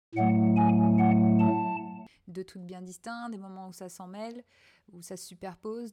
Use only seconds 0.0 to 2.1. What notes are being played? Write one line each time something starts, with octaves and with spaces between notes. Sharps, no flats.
A2 F#3 A3 F#5
G#5
F#5
A5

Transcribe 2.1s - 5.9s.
deux trucs bien distincts, des moments où ça s'en mêle, où ça se superpose.